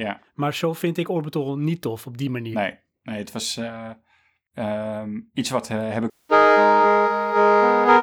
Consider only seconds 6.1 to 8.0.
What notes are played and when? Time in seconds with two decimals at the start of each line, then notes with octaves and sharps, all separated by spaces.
6.31 D#4 G#4 A#4
6.57 G#3
6.83 G#3
7.09 G#3
7.35 G#3
7.62 B3
7.88 A#4